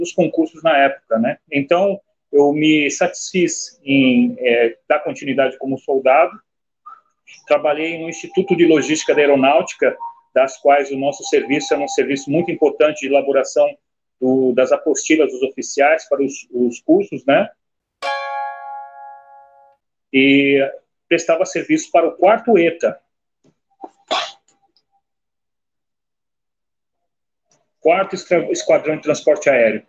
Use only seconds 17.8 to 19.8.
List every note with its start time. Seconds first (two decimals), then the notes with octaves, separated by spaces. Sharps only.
18.02 C#5 F5 G5 G#5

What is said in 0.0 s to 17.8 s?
dos concursos na época, né? Então, eu me satisfiz em é, dar continuidade como soldado. Trabalhei no Instituto de Logística da Aeronáutica, das quais o nosso serviço é um serviço muito importante de elaboração do, das apostilas dos oficiais para os, os cursos, né?